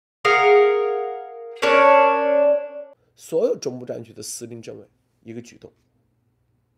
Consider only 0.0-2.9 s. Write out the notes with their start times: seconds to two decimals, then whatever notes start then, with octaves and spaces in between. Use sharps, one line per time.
0.25 G#4 A#4 F5 F#5
1.62 C#4 D4 A#4 C#5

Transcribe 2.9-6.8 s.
所有中部战区的司令政委一个举动。